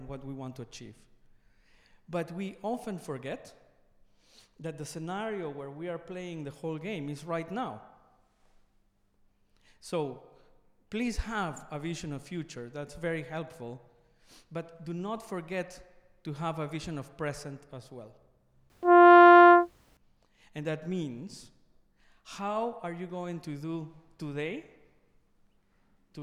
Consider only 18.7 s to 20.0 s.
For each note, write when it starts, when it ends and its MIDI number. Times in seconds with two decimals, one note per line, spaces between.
18.85 19.60 65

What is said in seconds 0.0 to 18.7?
and what we want to achieve. But we often forget that the scenario where we are playing the whole game is right now. So please have a vision of future. That's very helpful. But do not forget to have a vision of present as well.